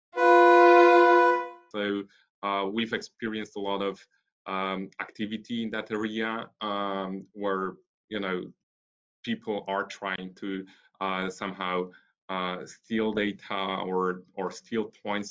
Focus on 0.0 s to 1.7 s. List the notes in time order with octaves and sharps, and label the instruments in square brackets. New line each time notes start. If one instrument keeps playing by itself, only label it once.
[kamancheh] F4 [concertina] B4